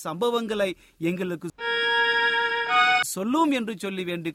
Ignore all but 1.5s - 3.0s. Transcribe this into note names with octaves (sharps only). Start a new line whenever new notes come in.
A#4 G#6
F#5 D#6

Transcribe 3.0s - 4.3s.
சொல்லும் என்று சொல்லி வேண்டிக்